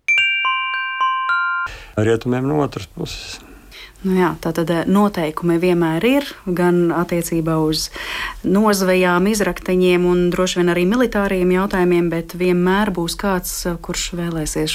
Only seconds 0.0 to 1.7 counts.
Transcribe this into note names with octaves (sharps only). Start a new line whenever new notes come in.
D7
G6 F7
C6
G6
C6
F6